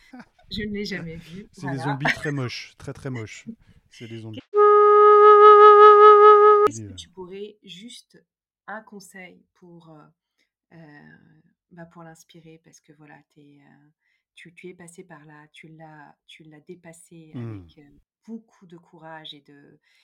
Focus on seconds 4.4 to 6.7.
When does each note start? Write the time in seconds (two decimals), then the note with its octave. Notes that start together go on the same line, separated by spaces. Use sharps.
4.55 G#4